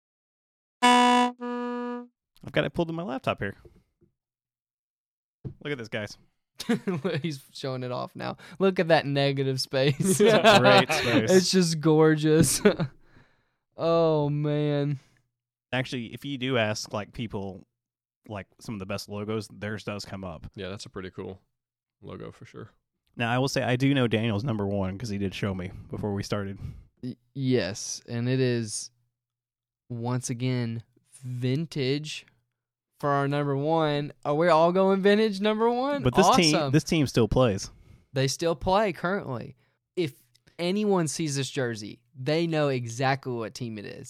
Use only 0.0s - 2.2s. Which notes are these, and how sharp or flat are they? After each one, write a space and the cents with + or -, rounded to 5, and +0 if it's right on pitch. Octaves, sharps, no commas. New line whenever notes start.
B3 -10
B3 -30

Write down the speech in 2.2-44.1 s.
I've got it pulled in my laptop here. Look at this, guys. He's showing it off now. Look at that negative space. Great space. It's just gorgeous. oh man. Actually, if you do ask like people, like some of the best logos, theirs does come up. Yeah, that's a pretty cool logo for sure. Now I will say I do know Daniel's number one because he did show me before we started. Yes, and it is once again vintage for our number one. Are we all going vintage number one? But this awesome. team, this team still plays. they still play currently. If anyone sees this jersey, they know exactly what team it is.